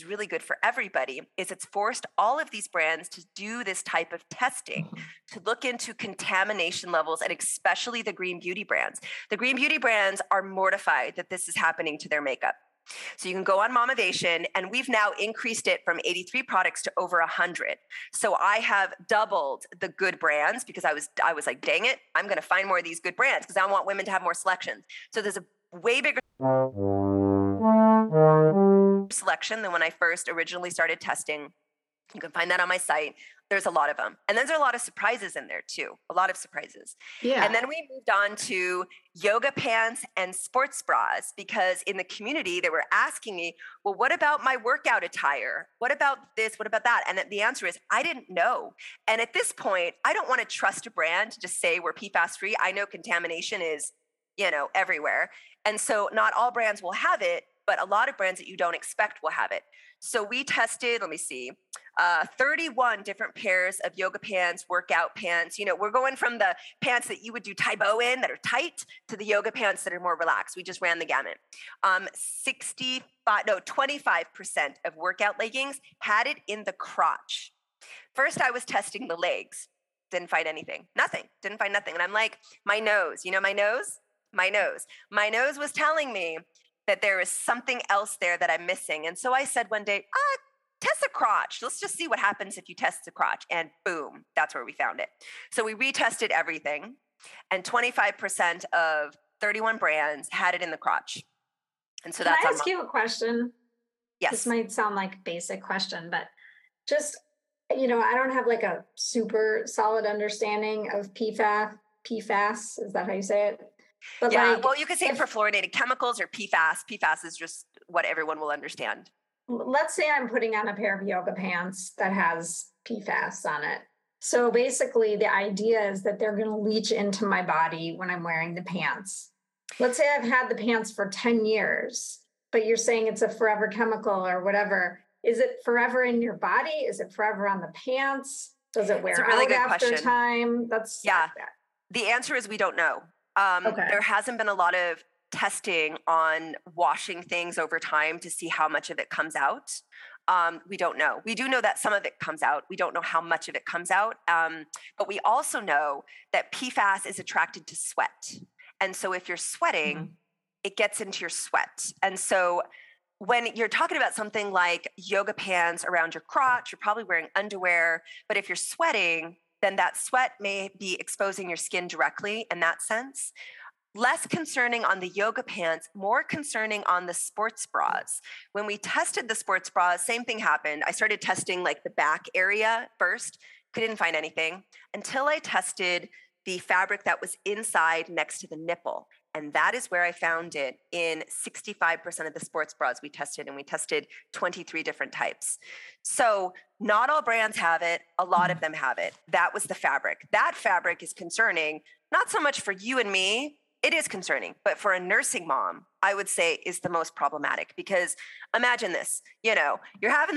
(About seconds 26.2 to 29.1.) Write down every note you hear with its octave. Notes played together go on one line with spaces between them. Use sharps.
C3
G2
A3
D#3
G3